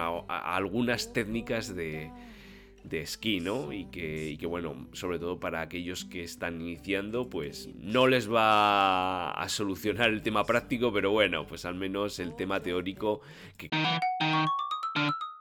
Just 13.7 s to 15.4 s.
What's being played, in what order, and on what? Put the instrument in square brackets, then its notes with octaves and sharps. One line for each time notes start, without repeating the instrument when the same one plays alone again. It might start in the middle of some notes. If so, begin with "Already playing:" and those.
[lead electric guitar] D#3
[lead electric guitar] E3 [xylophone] F#5
[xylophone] F#5
[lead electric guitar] D#3 [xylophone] G5
[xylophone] C#6
C#6
D6
D#6
E6
[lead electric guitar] D3 [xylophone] F6
[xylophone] E6
D#6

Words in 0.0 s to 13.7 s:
algunas técnicas de de esquí, ¿no? Y que, que, bueno, sobre todo para aquellos que están iniciando, pues no les va a solucionar el tema práctico, pero bueno, pues al menos el tema teórico que